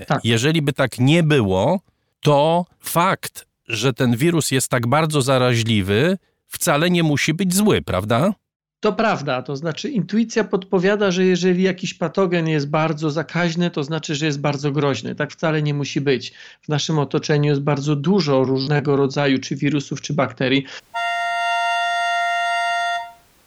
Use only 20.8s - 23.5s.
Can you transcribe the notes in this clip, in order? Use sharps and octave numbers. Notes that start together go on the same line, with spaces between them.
F5 A#5